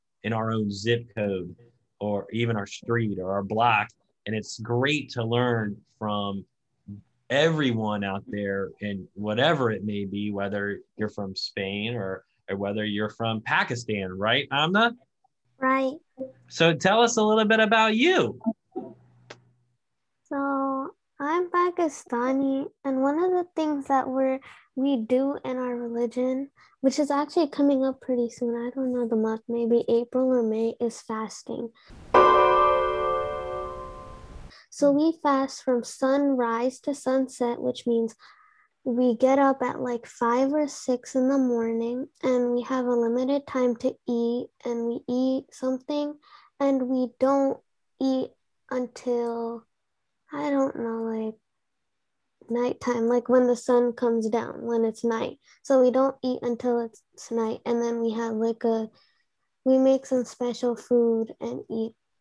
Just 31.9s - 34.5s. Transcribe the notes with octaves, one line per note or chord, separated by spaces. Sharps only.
F#4 A4 C5 D5 B5 D6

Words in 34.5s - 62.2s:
So we fast from sunrise to sunset, which means we get up at like five or six in the morning and we have a limited time to eat and we eat something and we don't eat until I don't know, like nighttime, like when the sun comes down, when it's night. So we don't eat until it's night. And then we have like a, we make some special food and eat